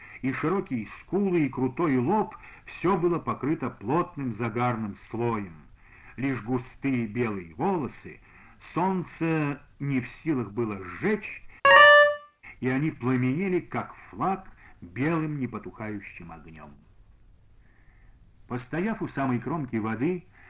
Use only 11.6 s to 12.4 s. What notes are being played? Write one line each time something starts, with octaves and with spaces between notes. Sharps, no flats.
C#5
A#5
D5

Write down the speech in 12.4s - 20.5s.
и они пламенели, как флаг, белым непотухающим огнем. Постояв у самой кромки воды,